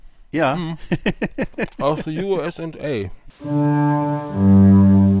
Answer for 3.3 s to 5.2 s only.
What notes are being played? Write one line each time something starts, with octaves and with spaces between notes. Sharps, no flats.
D3
G2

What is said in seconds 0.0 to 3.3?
Ja. Mhm. aus der USA.